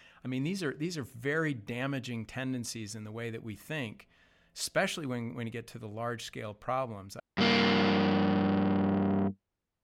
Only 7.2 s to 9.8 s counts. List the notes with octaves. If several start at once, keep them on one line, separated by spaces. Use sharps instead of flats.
G2 A#3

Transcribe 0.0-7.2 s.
I mean, these are, these are very damaging tendencies in the way that we think especially when, when you get to the large scale problems.